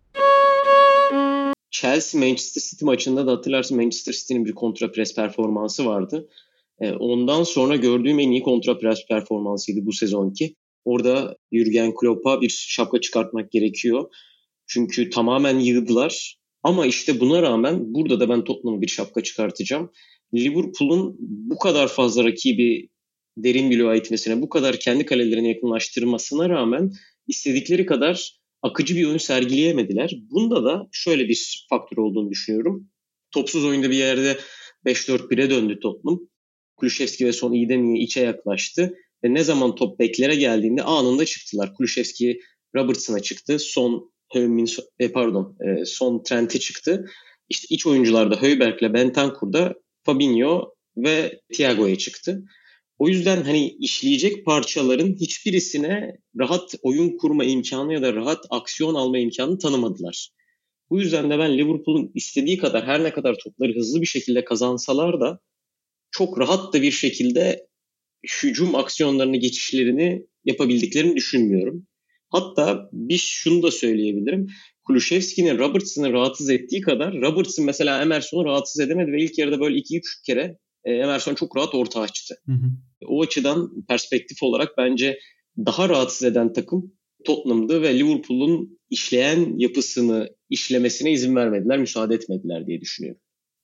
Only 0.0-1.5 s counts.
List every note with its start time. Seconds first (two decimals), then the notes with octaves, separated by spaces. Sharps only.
0.17 C#5
0.65 C#5
1.12 C#4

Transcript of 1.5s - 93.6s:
Chelsea Manchester City maçında da hatırlarsın Manchester City'nin bir kontra pres performansı vardı. Ee, ondan sonra gördüğüm en iyi kontra pres performansıydı bu sezonki. Orada Jurgen Klopp'a bir şapka çıkartmak gerekiyor. Çünkü tamamen yığdılar ama işte buna rağmen burada da ben Tottenham'a bir şapka çıkartacağım. Liverpool'un bu kadar fazla rakibi derin bloğa itmesine, bu kadar kendi kalelerine yakınlaştırmasına rağmen istedikleri kadar akıcı bir oyun sergileyemediler. Bunda da şöyle bir faktör olduğunu düşünüyorum. Topsuz oyunda bir yerde 5-4-1'e döndü Tottenham. Kulüşevski ve Son iyi içe yaklaştı. Ve ne zaman top beklere geldiğinde anında çıktılar. Kulüşevski Robertson'a çıktı. Son Heung-min e, pardon e, son Trent'e çıktı. İşte iç oyuncularda Höyberg'le Bentancur'da Fabinho ve Thiago'ya çıktı. O yüzden hani işleyecek parçaların hiçbirisine rahat oyun kurma imkanı ya da rahat aksiyon alma imkanı tanımadılar. Bu yüzden de ben Liverpool'un istediği kadar her ne kadar topları hızlı bir şekilde kazansalar da çok rahat da bir şekilde hücum aksiyonlarını, geçişlerini yapabildiklerini düşünmüyorum. Hatta bir şunu da söyleyebilirim. Kulüşevski'nin Robertson'ı rahatsız ettiği kadar Robertson mesela Emerson'u rahatsız edemedi ve ilk yarıda böyle 2-3 kere e, Emerson çok rahat orta açtı. Hı hı. O açıdan perspektif olarak bence daha rahatsız eden takım Tottenham'dı ve Liverpool'un işleyen yapısını işlemesine izin vermediler, müsaade etmediler diye düşünüyorum.